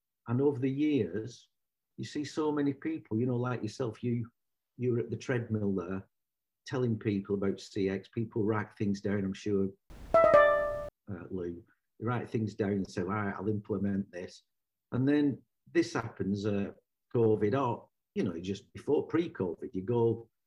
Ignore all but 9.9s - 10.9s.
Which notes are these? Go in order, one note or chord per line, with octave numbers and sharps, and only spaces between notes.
E5
D#5
D5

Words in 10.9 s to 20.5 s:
uh, Lou. They write things down and say, all right, I'll implement this. And then this happens, uh, COVID, or, you know, just before pre COVID, you go